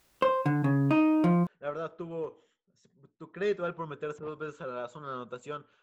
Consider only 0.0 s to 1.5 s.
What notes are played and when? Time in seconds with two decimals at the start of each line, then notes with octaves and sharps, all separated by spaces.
0.22 C5
0.46 D3
0.64 C#3
0.91 D#4
1.24 F3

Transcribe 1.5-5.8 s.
La verdad, tuvo tu crédito a él por meterse dos veces a la zona de anotación,